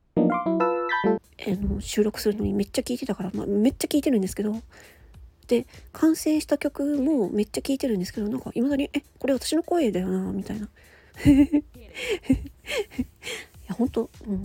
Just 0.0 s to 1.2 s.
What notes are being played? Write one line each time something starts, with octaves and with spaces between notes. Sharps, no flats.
F3 F#3 A#3 B3 D4 D#4
F5 C6 D6
F#3 E4
F4 B4 F5 A5 E6
A5 B5 G6 A6 B6
G3 A3 F4 A4